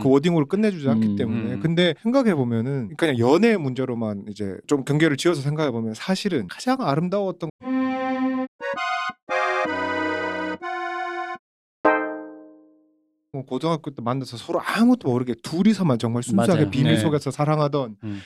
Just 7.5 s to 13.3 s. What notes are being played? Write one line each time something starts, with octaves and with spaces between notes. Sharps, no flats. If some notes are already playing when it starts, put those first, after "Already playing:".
C4
B4 C#5 A#5
F5 F#5 C6 D#6 F#6
F#4 C5 D#5 F5 G#5 D6
F#2 D#4 B4 B5
F4 F#5
D#4 A4 C5 D#5 G5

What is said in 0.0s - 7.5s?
그 wording으로 끝내주지 않기 음. 때문에 음. 근데 생각해 보면은 그냥 연애의 문제로만 이제 좀 경계를 지어서 생각해 보면 사실은 가장 아름다웠던